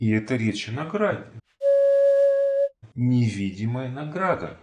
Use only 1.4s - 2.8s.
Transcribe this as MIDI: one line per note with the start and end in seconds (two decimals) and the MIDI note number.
1.62 2.64 73